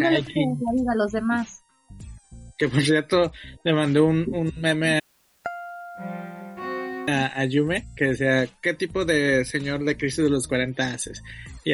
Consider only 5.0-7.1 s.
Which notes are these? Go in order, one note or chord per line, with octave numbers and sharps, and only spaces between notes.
F5
F3 G3
C4 F#4